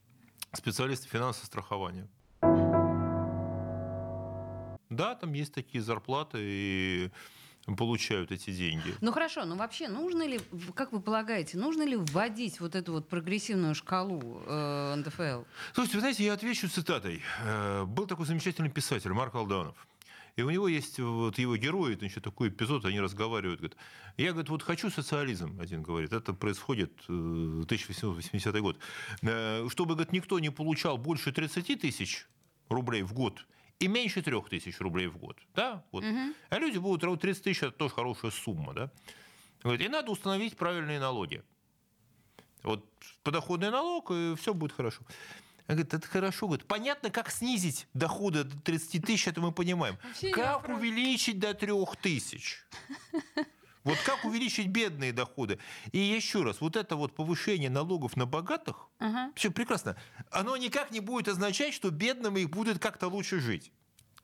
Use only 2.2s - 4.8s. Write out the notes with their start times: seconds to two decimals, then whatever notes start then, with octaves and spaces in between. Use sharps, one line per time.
2.43 G1 F#2 E3 E4
2.73 E4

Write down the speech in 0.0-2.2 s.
специалисты финансового страхования.